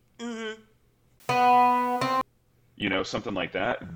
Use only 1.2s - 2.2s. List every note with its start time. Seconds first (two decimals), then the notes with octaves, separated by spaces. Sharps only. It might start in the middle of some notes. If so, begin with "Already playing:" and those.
1.29 B3
2.01 C4